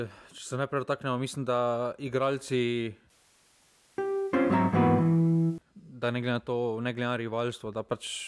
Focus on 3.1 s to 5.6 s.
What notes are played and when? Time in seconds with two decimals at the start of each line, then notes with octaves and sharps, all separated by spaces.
3.98 G4
4.33 C4 C#4 F4 C5
4.50 G#2 F#3 C4 D4 E5 A#5
4.73 G#2 E3 A#3 B3 F#4 B4
4.99 E3